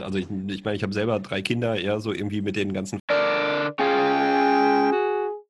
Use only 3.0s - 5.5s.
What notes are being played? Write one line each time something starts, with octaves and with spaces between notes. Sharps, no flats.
D3 D4 A#4 D5
C#4 F4 G#4 F5 G5
G#4
F#4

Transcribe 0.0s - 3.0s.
Also ich, ich meine, ich habe selber drei Kinder, ja, so irgendwie mit den ganzen